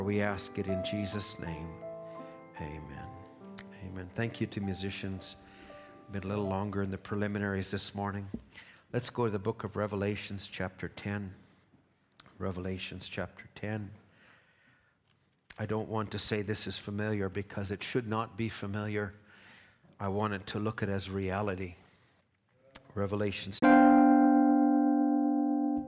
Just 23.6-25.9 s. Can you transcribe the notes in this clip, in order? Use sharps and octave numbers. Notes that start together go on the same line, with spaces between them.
B3 D4 C5 F5 G5